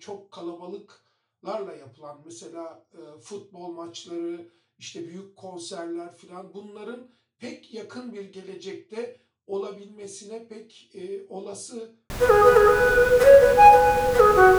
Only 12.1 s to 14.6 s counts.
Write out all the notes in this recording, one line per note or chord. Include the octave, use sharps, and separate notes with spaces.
B4
G#4
B4
G#4
B4
B4
C#5
B4
G#5
B4
B4
G#4
F#4